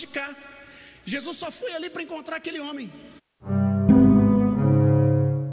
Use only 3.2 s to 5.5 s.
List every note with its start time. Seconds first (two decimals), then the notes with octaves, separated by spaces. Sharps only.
3.43 G2 C3 G3
3.89 G#1 G#3 B3 C4
4.57 G#2 C#3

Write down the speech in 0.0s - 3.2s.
de cá. Jesus só foi ali para encontrar aquele homem.